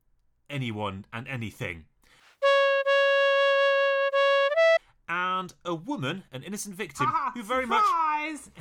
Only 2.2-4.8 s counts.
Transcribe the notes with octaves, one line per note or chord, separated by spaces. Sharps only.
C#5
C#5
C#5
D5
E5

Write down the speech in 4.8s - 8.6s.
And a woman, an innocent victim, Ah, who very much. Surprise!